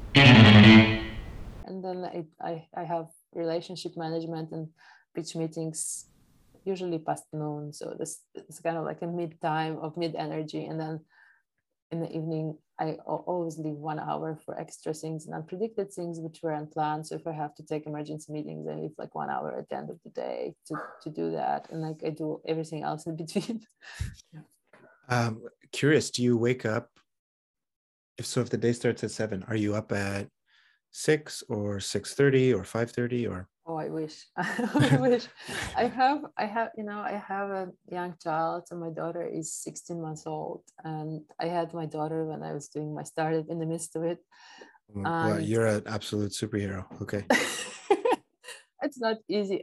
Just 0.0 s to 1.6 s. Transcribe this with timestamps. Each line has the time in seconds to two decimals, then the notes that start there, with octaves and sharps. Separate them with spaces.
0.16 C#3
0.25 B2
0.35 A2
0.44 G#2
0.54 G#2
0.64 A2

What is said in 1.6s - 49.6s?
And then I, I, I have relationship management and pitch meetings usually past noon. So this is kind of like a mid time of mid energy. And then in the evening, I always leave one hour for extra things and unpredicted things which were unplanned. So if I have to take emergency meetings, I leave like one hour at the end of the day to, to do that. And like I do everything else in between. yeah. um, curious, do you wake up? If so, if the day starts at seven, are you up at six or six thirty or five thirty or? oh i wish. I wish. I have i have you know i have a young child and my daughter is 16 months old and i had my daughter when i was doing my startup in the midst of it mm, well, you're an absolute superhero. Okay. It's not easy.